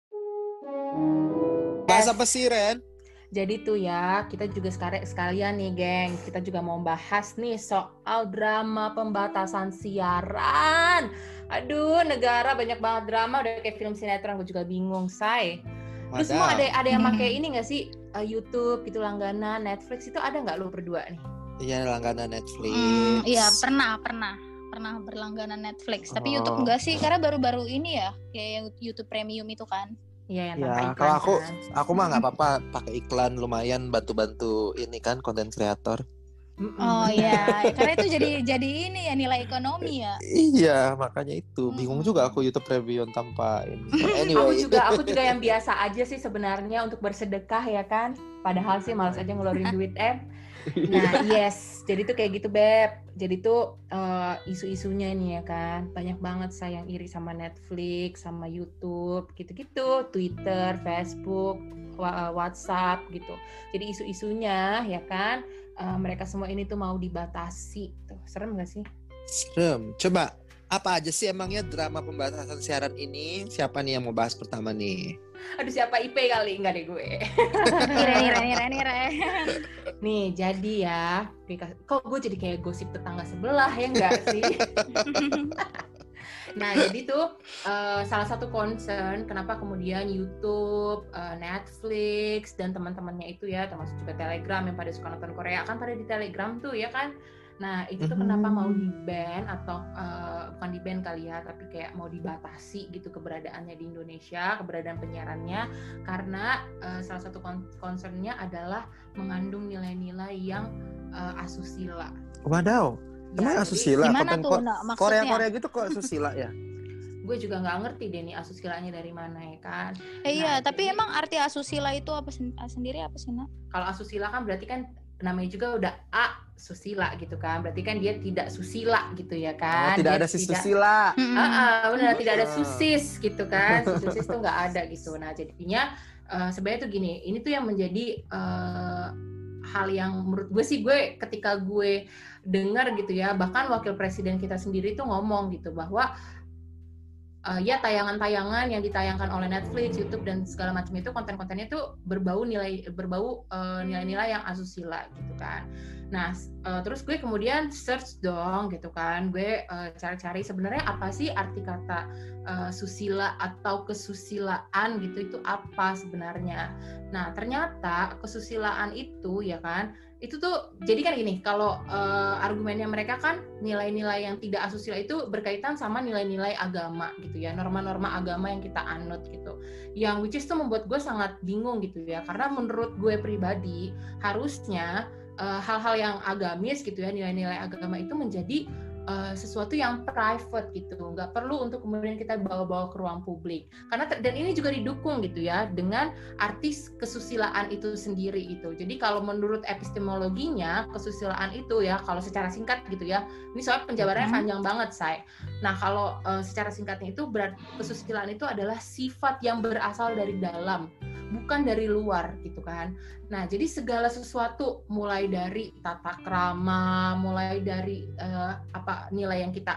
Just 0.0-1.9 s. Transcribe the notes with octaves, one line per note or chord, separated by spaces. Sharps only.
G#4
C#4
D#2 D#3 G3 D#4
E2 G2 A#2 C#3 E4 B4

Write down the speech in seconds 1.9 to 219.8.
Bahas apa sih Ren? Jadi tuh ya, kita juga sekali sekalian nih, geng. Kita juga mau bahas nih soal drama pembatasan siaran. Aduh, negara banyak banget drama, udah kayak film sinetron, gue juga bingung, say. Lu semua ada ada yang pakai ini gak sih eh, YouTube gitu langganan Netflix itu ada nggak lu berdua nih? Iya langganan Netflix. Hmm, iya, pernah, pernah. Pernah berlangganan Netflix, tapi Oh. YouTube enggak sih karena baru-baru ini ya, kayak yang YouTube Premium itu kan. Iya yang Ya, kalau aku kan. aku mah nggak apa-apa pakai iklan lumayan bantu-bantu ini kan konten kreator. Oh iya, karena itu jadi jadi ini ya nilai ekonomi ya. Iya, makanya itu. Bingung Hmm. juga aku YouTube Premium tanpa ini. Aku Anyway. juga aku juga yang biasa aja sih sebenarnya untuk bersedekah ya kan. Padahal sih males aja ngeluarin duit em. Nah yes, jadi tuh kayak gitu beb. Jadi tuh eh, isu-isunya nih ya kan, banyak banget saya yang iri sama Netflix, sama YouTube, gitu-gitu, Twitter, Facebook, wa- WhatsApp gitu. Jadi isu-isunya ya kan, eh, mereka semua ini tuh mau dibatasi. Tuh serem gak sih? Serem. Coba apa aja sih emangnya drama pembatasan siaran ini? Siapa nih yang mau bahas pertama nih? Aduh siapa IP kali? Enggak deh gue. Iren, Iren, Iren, Iren. Nih, jadi ya, kok gue jadi kayak gosip tetangga sebelah ya enggak sih? nah, jadi tuh eh, salah satu concern kenapa kemudian YouTube, eh, Netflix dan teman-temannya itu ya, termasuk juga Telegram yang pada suka nonton Korea kan pada di Telegram tuh ya kan. Nah, itu tuh kenapa mau di ban atau eh, bukan di ban kali ya, tapi kayak mau dibatasi gitu keberadaannya di Indonesia, keberadaan penyiarannya karena eh, salah satu concernnya adalah mengandung nilai-nilai yang eh, asusila. Wadaw. Ya, Emang jadi asusila Gimana konten tuh Ko- nak maksudnya? Korea-Korea gitu kok asusila ya? Gue juga nggak ngerti deh nih asusilanya dari mana ya kan. Eh, iya, Nah, tapi jadi- emang arti asusila itu apa sen- sendiri apa sih, Nak? Kalau asusila kan berarti kan namanya juga udah a susila gitu kan. Berarti kan dia tidak susila gitu ya Oh, kan. tidak Dia ada si susila. Hmm. Ah, ah, benar tidak ada Ah. susis gitu kan. Si susis tuh nggak ada gitu. Nah jadinya eh, sebenarnya tuh gini, ini tuh yang menjadi eh, hal yang menurut gue sih gue ketika gue dengar gitu ya, bahkan wakil presiden kita sendiri tuh ngomong gitu bahwa eh, ya tayangan-tayangan yang ditayangkan oleh Netflix, YouTube dan segala macam itu konten-kontennya tuh berbau nilai berbau eh, nilai-nilai yang asusila gitu kan. Nah, eh, terus gue kemudian search dong gitu kan. Gue eh, cari-cari sebenarnya apa sih arti kata eh, susila atau kesusilaan gitu itu apa sebenarnya. Nah, ternyata kesusilaan itu ya kan, itu tuh jadi kan gini, kalau eh, argumennya mereka kan nilai-nilai yang tidak asusila itu berkaitan sama nilai-nilai agama gitu ya, norma-norma agama yang kita anut gitu. Yang which is tuh membuat gue sangat bingung gitu ya, karena menurut gue pribadi harusnya eh, hal-hal yang agamis gitu ya nilai-nilai agama itu menjadi eh, sesuatu yang private gitu. Nggak perlu untuk kemudian kita bawa-bawa ke ruang publik. Karena dan ini juga didukung gitu ya dengan artis kesusilaan itu sendiri gitu. Jadi kalau menurut epistemologinya kesusilaan itu ya kalau secara singkat gitu ya ini soal penjabarannya Mhm. panjang banget say nah kalau eh, secara singkatnya itu berat kesusilaan itu adalah sifat yang berasal dari dalam bukan dari luar gitu kan Nah, jadi segala sesuatu mulai dari tata krama, mulai dari eh, apa nilai yang kita